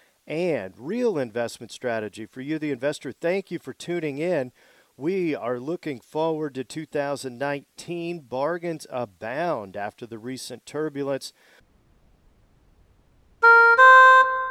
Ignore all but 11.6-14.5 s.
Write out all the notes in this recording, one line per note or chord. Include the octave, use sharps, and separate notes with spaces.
A#4
C5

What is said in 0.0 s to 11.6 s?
and real investment strategy for you, the investor. Thank you for tuning in. We are looking forward to 2019. Bargains abound after the recent turbulence.